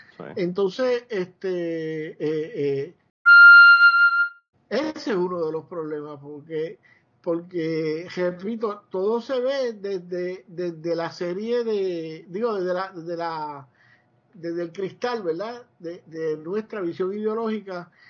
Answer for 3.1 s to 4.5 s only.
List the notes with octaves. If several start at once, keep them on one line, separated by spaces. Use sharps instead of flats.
F6